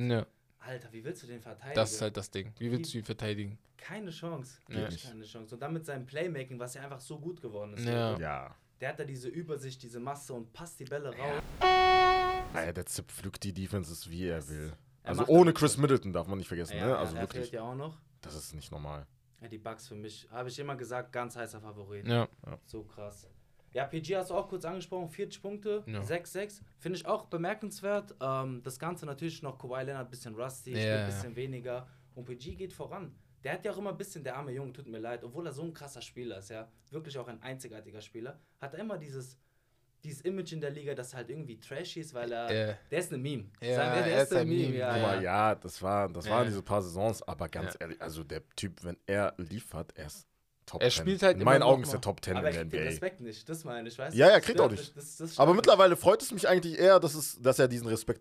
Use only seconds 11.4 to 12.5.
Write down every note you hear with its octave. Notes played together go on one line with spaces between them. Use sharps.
F#4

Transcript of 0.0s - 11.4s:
Ne, Alter, wie willst du den verteidigen? das ist halt das Ding. Wie willst du ihn verteidigen? Keine Chance. Ja. Keine Chance. Und dann mit seinem Playmaking, was ja einfach so gut geworden ist. Ja. Ja. der hat da diese Übersicht, diese Masse und passt die Bälle raus.